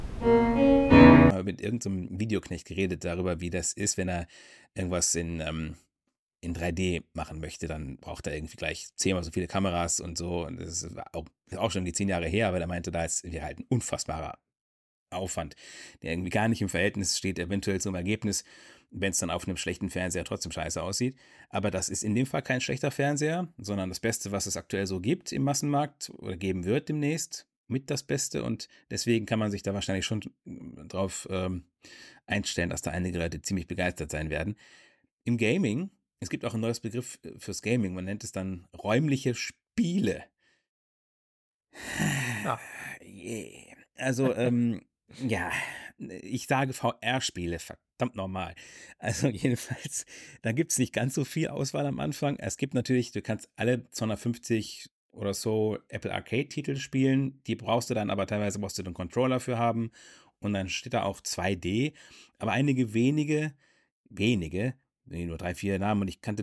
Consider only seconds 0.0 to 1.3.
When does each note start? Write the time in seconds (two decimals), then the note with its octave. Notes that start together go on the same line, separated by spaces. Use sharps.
0.21 B2 A#3
0.56 C#4
0.90 E2 C#3 E3 B3 D#4